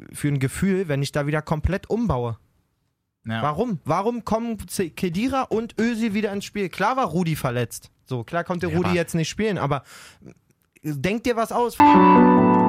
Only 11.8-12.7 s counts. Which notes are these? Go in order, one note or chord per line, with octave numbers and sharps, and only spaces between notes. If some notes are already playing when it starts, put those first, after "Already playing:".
Already playing: D4 A5 B5
F#3
B3
A2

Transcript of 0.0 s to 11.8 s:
für ein Gefühl, wenn ich da wieder komplett umbaue? Ja. Warum? Warum kommen Kedira und Ösi wieder ins Spiel? Klar war Rudi verletzt. So, klar konnte Ja, Rudi jetzt nicht spielen, aber denk dir was aus.